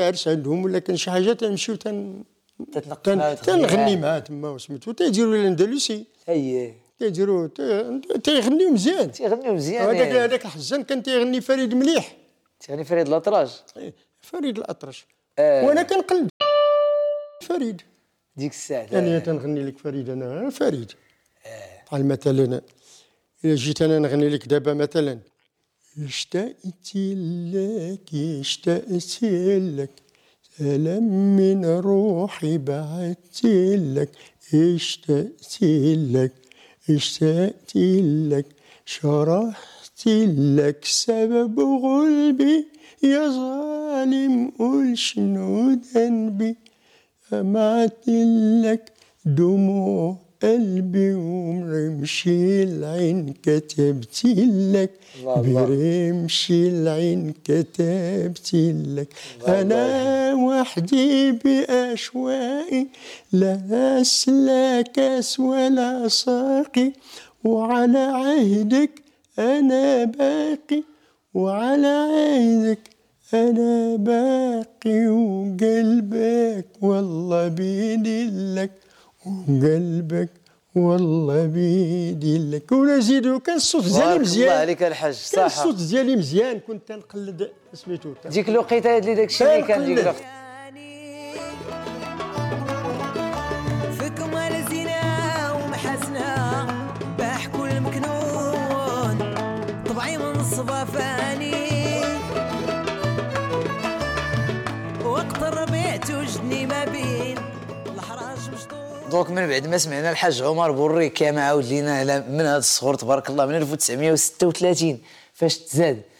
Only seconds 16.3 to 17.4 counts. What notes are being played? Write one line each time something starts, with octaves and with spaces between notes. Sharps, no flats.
D5